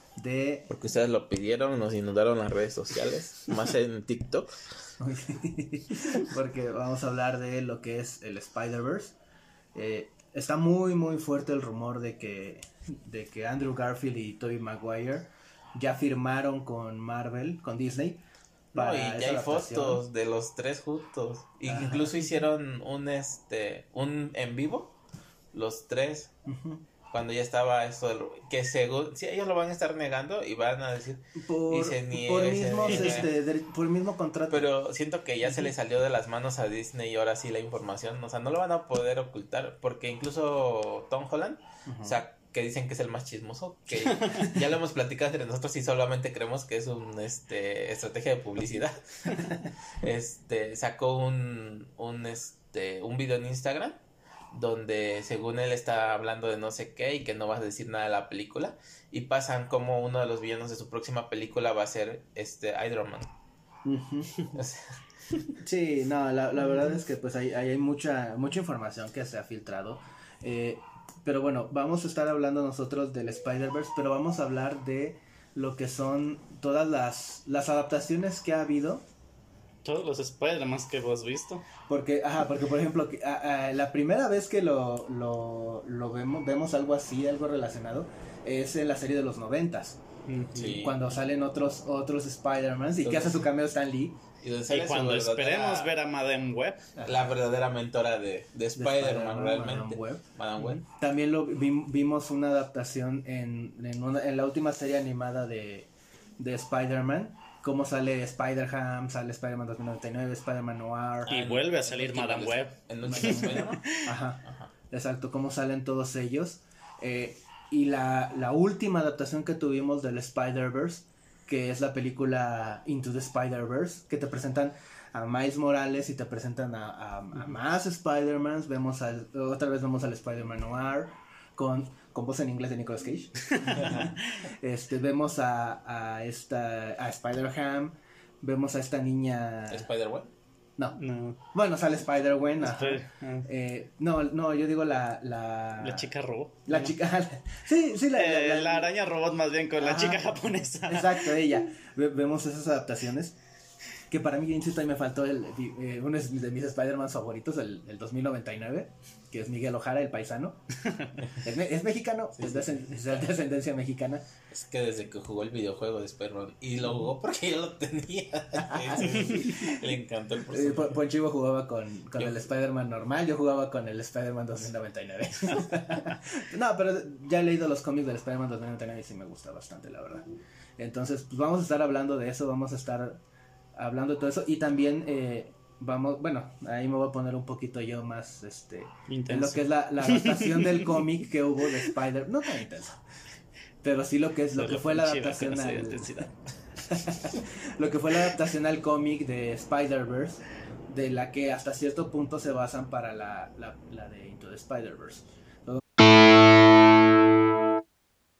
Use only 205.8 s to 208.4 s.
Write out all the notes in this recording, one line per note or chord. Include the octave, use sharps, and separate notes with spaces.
E4 A4